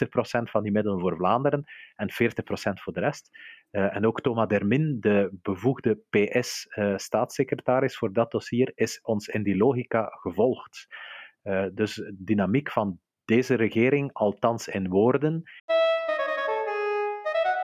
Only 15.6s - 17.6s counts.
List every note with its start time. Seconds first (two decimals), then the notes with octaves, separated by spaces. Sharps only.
15.70 E5
16.09 D#5
16.19 C#5
16.28 D#5
16.37 C#5
16.48 A4
16.67 G#4
17.26 D#5
17.35 E5
17.45 F#5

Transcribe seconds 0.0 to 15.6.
van die middelen voor Vlaanderen en 40% voor de rest. en ook Thomas Dermin, de bevoegde PS-staatssecretaris voor dat dossier, is ons in die logica gevolgd. Uh, dus dynamiek van deze regering, althans in woorden,